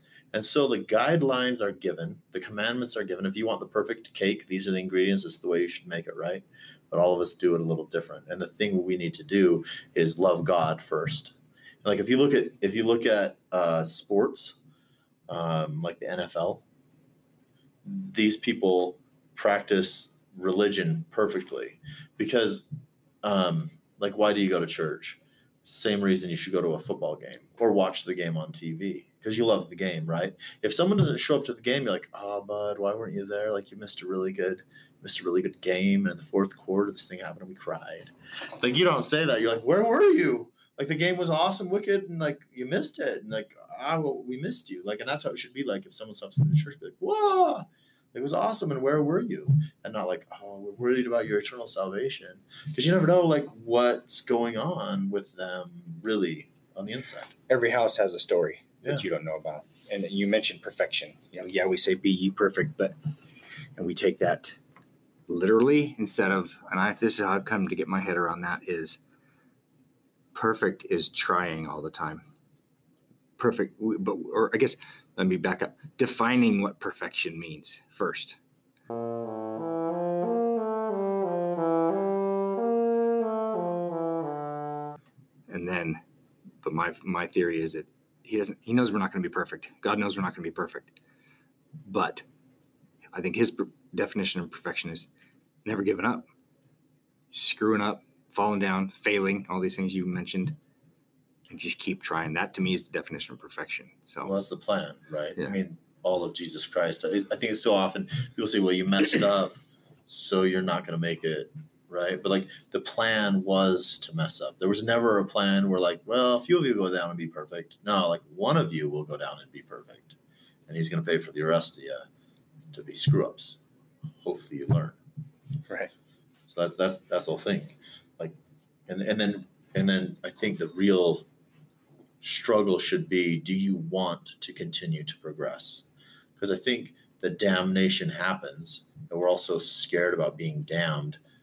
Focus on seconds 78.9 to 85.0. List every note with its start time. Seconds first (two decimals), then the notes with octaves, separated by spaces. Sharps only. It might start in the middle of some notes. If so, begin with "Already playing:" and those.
Already playing: A#2
79.25 A2
79.59 E3
79.91 F3
80.24 A#3
80.58 A3
80.91 G3
81.25 F3
81.57 E3
81.90 G3
82.57 A#3
83.22 A3
83.56 F3
83.89 E3
84.23 D3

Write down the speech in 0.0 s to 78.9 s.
And so the guidelines are given, the commandments are given. If you want the perfect cake, these are the ingredients. This is the way you should make it, right? But all of us do it a little different. And the thing we need to do is love God first. Like if you look at if you look at uh, sports, um, like the NFL, these people practice religion perfectly because, um, like, why do you go to church? Same reason you should go to a football game or watch the game on TV because you love the game, right? If someone doesn't show up to the game, you're like, "Oh, bud, why weren't you there? Like, you missed a really good, missed a really good game." And in the fourth quarter, this thing happened, and we cried. Like, you don't say that. You're like, "Where were you?" Like, the game was awesome, wicked, and like you missed it, and like, ah, well, we missed you. Like, and that's how it should be. Like, if someone stops in the church, be like, "Whoa." It was awesome, and where were you? And not like, oh, we're worried about your eternal salvation, because you never know like what's going on with them really on the inside. Every house has a story Yeah. that you don't know about. And you mentioned perfection. You know, yeah, we say be ye perfect, but and we take that literally instead of and I this is how I've come to get my head around that is perfect is trying all the time. Perfect but or I guess let me back up. Defining what perfection means first.